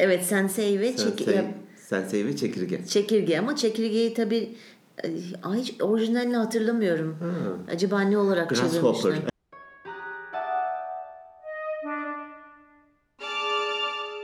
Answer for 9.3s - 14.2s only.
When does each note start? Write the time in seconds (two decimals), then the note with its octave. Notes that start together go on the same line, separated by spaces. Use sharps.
9.52 C#5
9.85 G4 G#4 A#5 F#6
10.33 D5 E5 F#5 G5 A5 D#6
11.40 D#5
11.83 D4
13.20 G#4 D5 A5 D6 F6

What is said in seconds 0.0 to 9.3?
Evet Sensei ve Sensei, ya- sensei ve çekirge. çekirge ama çekirgeyi tabii ay hiç orijinalini hatırlamıyorum. Acaba ne olarak çevirmişler?